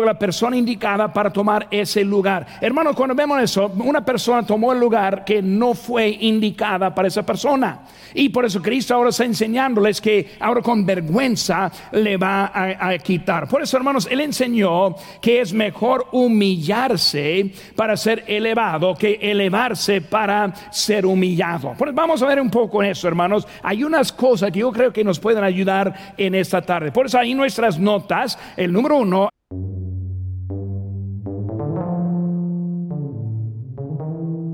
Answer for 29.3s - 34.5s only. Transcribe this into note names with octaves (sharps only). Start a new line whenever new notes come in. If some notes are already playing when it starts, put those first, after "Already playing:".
F#2
G2
F#2
G2
G#2
G2
G#2
A2
D3
E3
F#3
F3
D3
C#3
A2
A#2
C3
C#3
D#3
D#3
E3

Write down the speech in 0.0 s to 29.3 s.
la persona indicada para tomar ese lugar. Hermano, cuando vemos eso, una persona tomó el lugar que no fue indicada para esa persona. Y por eso Cristo ahora está enseñándoles que ahora con vergüenza le va a, a quitar. Por eso, hermanos, Él enseñó que es mejor humillarse para ser elevado que elevarse para ser humillado. Vamos a ver un poco eso, hermanos. Hay unas cosas que yo creo que nos pueden ayudar en esta tarde. Por eso ahí nuestras notas, el número uno